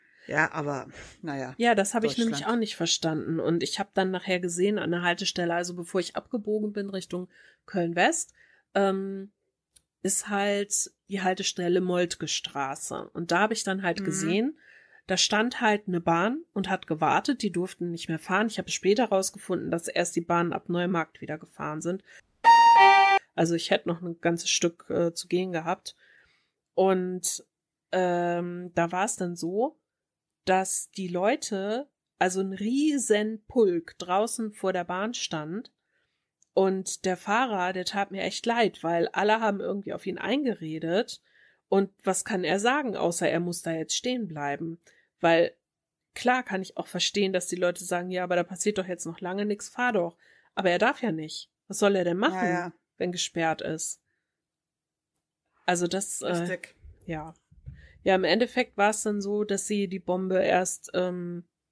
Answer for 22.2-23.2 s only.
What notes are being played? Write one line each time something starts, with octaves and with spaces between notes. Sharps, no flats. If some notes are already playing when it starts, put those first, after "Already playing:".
A#5
G4